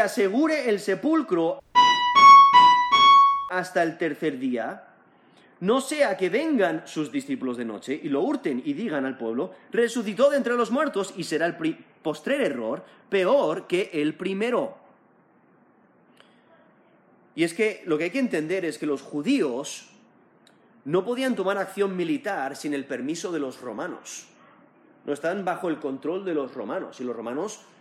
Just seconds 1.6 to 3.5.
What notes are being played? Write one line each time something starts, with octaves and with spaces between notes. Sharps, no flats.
B5
C#6
B5
C#6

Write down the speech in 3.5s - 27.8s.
hasta el tercer día, no sea que vengan sus discípulos de noche y lo hurten y digan al pueblo, resucitó de entre los muertos y será el postrer error peor que el primero. Y es que lo que hay que entender es que los judíos no podían tomar acción militar sin el permiso de los romanos. No están bajo el control de los romanos y los romanos